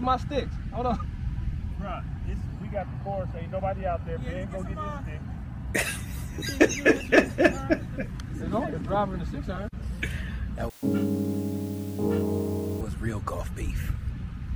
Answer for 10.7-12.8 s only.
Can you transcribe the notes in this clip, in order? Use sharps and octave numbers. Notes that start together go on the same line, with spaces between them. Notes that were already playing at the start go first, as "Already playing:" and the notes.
G2 D#3 G#3 C#4
F#2 D#3 G#3